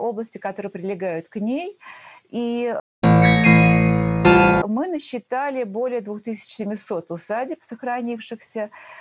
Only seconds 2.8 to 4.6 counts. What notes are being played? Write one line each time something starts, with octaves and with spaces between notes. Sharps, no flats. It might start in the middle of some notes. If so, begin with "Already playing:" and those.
A1
G#6 A#6 B6 C#7
A1 C7 D#7
C2 F4 A5 F6 D#7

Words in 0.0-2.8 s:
области, которые прилегают к ней. И